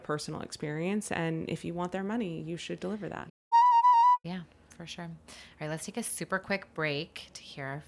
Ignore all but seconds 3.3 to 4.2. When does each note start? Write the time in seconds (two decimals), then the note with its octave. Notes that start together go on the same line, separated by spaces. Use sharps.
3.52 A#5
3.62 B5
3.72 A#5
3.83 B5
3.93 A#5
4.03 B5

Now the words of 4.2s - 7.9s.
Yeah, for sure. All right, let's take a super quick break to hear